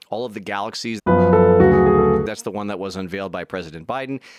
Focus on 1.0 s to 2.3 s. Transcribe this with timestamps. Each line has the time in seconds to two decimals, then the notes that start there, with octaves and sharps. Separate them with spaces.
1.06 F#2 F3 B3 B4
1.33 A4
1.59 D2 C#3 F#3 A3 F#4
1.72 G#4
1.86 G#4
1.98 A4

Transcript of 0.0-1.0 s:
all of the galaxies.